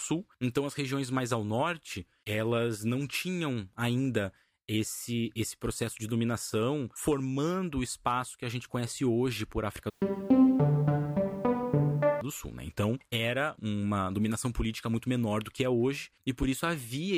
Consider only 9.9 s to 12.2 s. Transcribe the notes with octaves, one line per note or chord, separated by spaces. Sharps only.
G3
C4
D3
D3
G3
B3
D3
D4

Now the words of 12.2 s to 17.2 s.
do Sul. Né? Então, era uma dominação política muito menor do que é hoje, e por isso havia